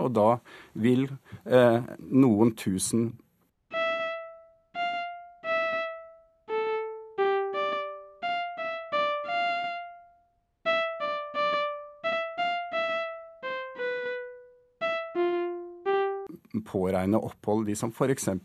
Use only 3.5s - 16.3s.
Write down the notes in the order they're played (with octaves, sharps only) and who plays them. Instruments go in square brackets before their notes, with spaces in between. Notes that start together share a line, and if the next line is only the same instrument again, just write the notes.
[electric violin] E5
F5
E5
A4
G4
D5
F5
E5
D5
F5
E5
D5
D5
E5
F5
E5
C5
B4
E5
F4
G4